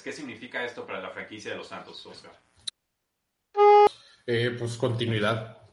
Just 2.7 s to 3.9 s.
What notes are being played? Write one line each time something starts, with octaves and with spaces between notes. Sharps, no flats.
G#4